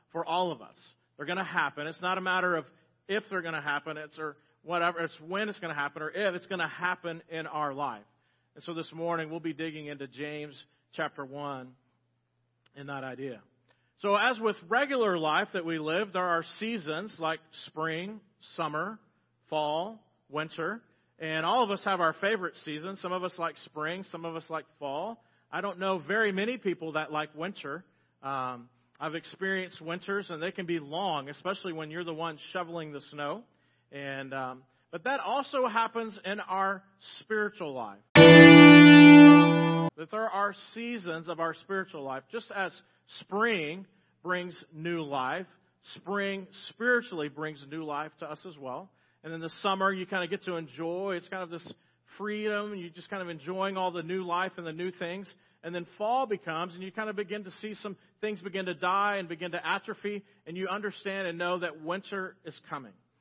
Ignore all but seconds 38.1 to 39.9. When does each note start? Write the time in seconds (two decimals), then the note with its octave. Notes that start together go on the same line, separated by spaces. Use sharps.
38.17 E3 D4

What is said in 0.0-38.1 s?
for all of us. They're going to happen. It's not a matter of if they're going to happen, it's or whatever, it's when it's going to happen or if it's going to happen in our life. And so this morning we'll be digging into James chapter 1 in that idea. So as with regular life that we live, there are seasons like spring, summer, fall, winter, and all of us have our favorite seasons. Some of us like spring, some of us like fall. I don't know very many people that like winter. Um, I've experienced winters and they can be long, especially when you're the one shoveling the snow. And um, but that also happens in our spiritual life.